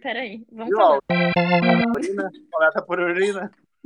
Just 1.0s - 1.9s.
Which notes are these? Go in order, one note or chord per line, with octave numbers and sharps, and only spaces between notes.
F3 E5 G5
F3 F5 A5
A#3 E5 G5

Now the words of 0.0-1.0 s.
Peraí. Vamos Viu a falando.